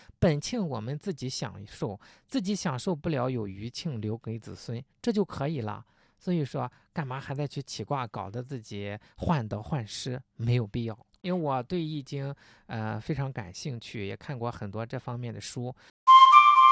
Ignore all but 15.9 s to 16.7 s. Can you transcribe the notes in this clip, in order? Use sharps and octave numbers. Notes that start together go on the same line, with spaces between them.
C6
D6
C6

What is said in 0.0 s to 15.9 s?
本庆我们自己享受，自己享受不了，有余庆留给子孙，这就可以了。所以说，干嘛还在去起卦，搞得自己患得患失？没有必要。因为我对易经，呃，非常感兴趣，也看过很多这方面的书，